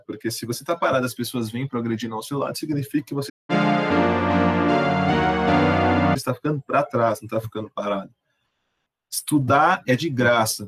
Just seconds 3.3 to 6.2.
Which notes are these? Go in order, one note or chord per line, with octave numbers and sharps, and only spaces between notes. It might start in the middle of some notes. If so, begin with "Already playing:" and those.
D3 F3 G#3 F5
F#2 F3 A#3 D4
F#2 F3 A#3 D4
F#2 D3 F#3 F5
D#2 D#3 F#3 A#3 F#5
F#2 D#3 F#3 B3 D4 F5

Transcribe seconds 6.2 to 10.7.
está ficando para trás, não está ficando parado. Estudar é de graça.